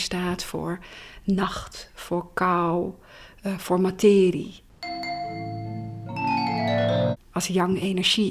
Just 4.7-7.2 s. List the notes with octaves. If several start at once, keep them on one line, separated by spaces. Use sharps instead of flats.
D3 G3 C4 E4 F5
F5
A2 E3 G#3 C#4 E4
C#3 F3 A3
C#3 F3 A#3 C#4 E4
A5
G#5
F#5
A2 F3 A#3 F5
E5
D5
B4
C3 F3 A#3 D4 C5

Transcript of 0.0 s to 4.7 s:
staat voor nacht, voor kou, uh, voor materie,